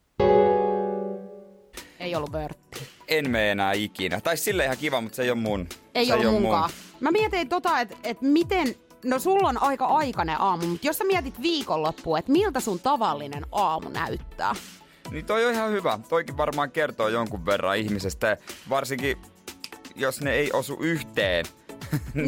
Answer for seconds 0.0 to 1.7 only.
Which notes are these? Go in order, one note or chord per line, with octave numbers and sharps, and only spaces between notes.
G3 F#4 G#4 B4 C#5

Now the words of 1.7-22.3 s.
Ei ollut vörtti. en mene enää ikinä. Tai sille ihan kiva, mutta se ei ole mun. Ei se ole munkaan. Mä mietin tota, että et miten, no sulla on aika aikainen aamu, mutta jos sä mietit viikonloppua, että miltä sun tavallinen aamu näyttää? Niin toi on ihan hyvä. Toikin varmaan kertoo jonkun verran ihmisestä, varsinkin jos ne ei osu yhteen. niin.